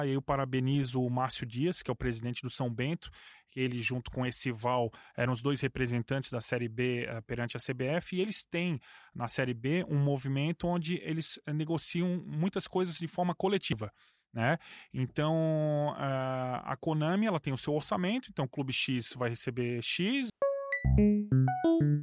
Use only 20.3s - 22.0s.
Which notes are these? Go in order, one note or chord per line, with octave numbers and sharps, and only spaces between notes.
C#5
B6
C2
G#3
C3
F#5
E4
D3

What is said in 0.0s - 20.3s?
E eu parabenizo o Márcio Dias, que é o presidente do São Bento, ele junto com esse Val eram os dois representantes da Série B uh, perante a CBF e eles têm na Série B um movimento onde eles negociam muitas coisas de forma coletiva. Né? Então a Konami ela tem o seu orçamento, então o clube X vai receber X,